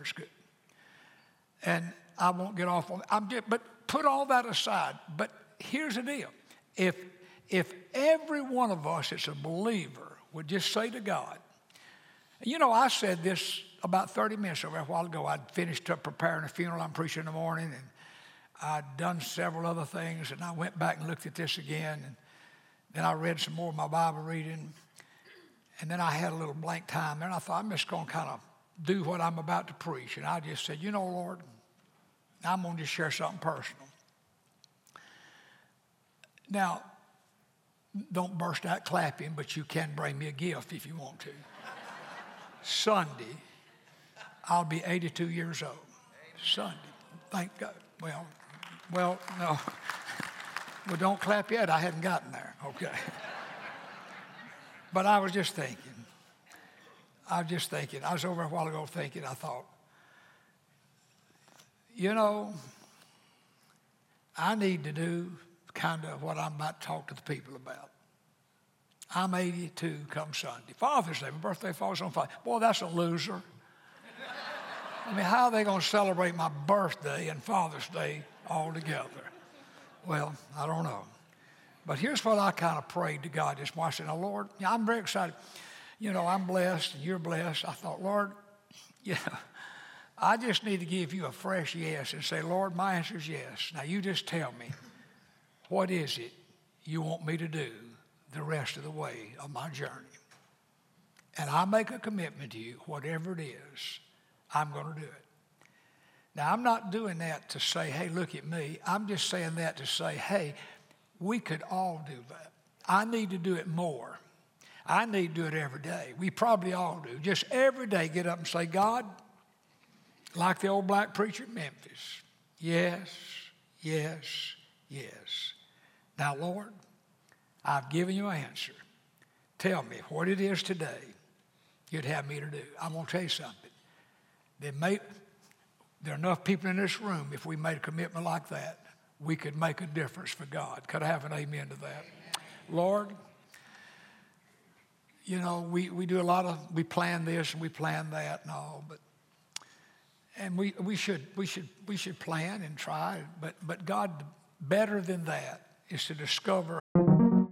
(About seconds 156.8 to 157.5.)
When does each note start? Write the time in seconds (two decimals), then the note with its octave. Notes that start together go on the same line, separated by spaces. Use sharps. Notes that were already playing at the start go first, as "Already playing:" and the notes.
156.95 F3
157.07 D#3 F#3
157.19 F#3 A#3
157.32 F#3 A#3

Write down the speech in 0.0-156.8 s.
in school. And I won't get off on I'm just, but put all that aside. But here's the deal. If, if every one of us that's a believer would just say to God, you know, I said this about 30 minutes over a while ago. I'd finished up preparing a funeral I'm preaching in the morning, and I'd done several other things, and I went back and looked at this again, and then I read some more of my Bible reading, and then I had a little blank time there, and I thought, I'm just going to kind of do what I'm about to preach. And I just said, You know, Lord, I'm going to just share something personal. Now, don't burst out clapping, but you can bring me a gift if you want to. Sunday, I'll be 82 years old. Sunday. Thank God. Well, well, no. Well, don't clap yet. I hadn't gotten there. Okay. but I was just thinking. I was just thinking. I was over a while ago thinking, I thought, you know, I need to do kind of what I'm about to talk to the people about. I'm 82 come Sunday. Father's Day, my birthday falls on Father. Boy, that's a loser. I mean, how are they going to celebrate my birthday and Father's Day all together? Well, I don't know. But here's what I kind of prayed to God this morning. I said, now, Lord, I'm very excited. You know, I'm blessed and you're blessed. I thought, Lord, yeah, I just need to give you a fresh yes and say, Lord, my answer is yes. Now, you just tell me, what is it you want me to do the rest of the way of my journey? And I make a commitment to you, whatever it is, I'm going to do it. Now, I'm not doing that to say, hey, look at me. I'm just saying that to say, hey, we could all do that. I need to do it more. I need to do it every day. We probably all do. Just every day get up and say, God, like the old black preacher in Memphis, Yes, yes, yes. Now, Lord, I've given you an answer. Tell me what it is today you'd have me to do. I'm going to tell you something. There, may, there are enough people in this room, if we made a commitment like that, we could make a difference for God. Could I have an amen to that? Lord, you know, we, we do a lot of, we plan this and we plan that and all, but, and we, we, should, we, should, we should plan and try, but, but God, better than that is to discover